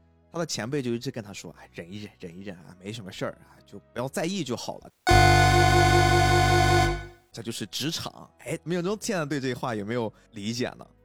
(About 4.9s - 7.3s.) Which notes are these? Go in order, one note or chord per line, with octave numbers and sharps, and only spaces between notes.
G1 F4 F#5